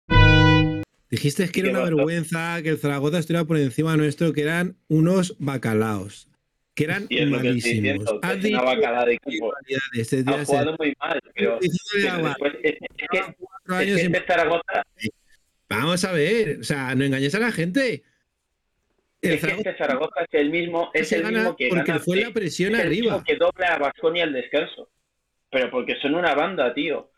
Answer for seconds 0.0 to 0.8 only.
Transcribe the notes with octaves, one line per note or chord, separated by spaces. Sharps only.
D1 G#2 D#3 F4 B4